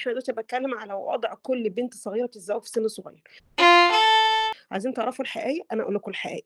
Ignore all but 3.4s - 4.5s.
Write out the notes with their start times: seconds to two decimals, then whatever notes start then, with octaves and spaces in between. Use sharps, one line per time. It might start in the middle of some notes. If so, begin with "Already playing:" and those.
3.58 F4
3.91 A4